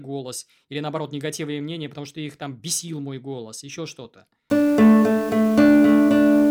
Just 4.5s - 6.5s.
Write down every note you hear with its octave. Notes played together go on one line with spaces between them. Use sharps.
D4
A3
A3
A3
D4
A3
D4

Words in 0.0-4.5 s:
голос, или наоборот, негативное мнение, потому что их там бесил мой голос, еще что-то.